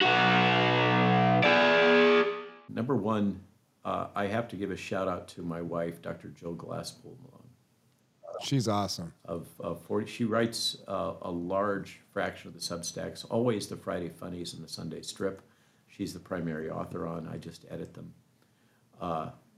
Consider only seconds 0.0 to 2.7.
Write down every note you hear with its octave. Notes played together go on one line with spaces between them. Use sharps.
B1 F#4
G#4 D5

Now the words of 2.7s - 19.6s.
Number one, uh, I have to give a shout out to my wife, Dr. Jill Glasspool Malone. She's awesome. Of uh, 40, she writes uh, a large fraction of the Substacks, always the Friday Funnies and the Sunday Strip. She's the primary author on. I just edit them, uh,